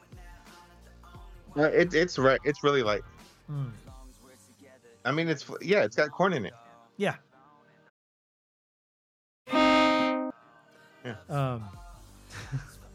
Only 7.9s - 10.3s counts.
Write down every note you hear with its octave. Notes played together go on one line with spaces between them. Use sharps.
C4 D#4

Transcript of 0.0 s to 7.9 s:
Uh, it, it's right. It's really light. Mm. I mean, it's yeah, it's got corn in it. Yeah.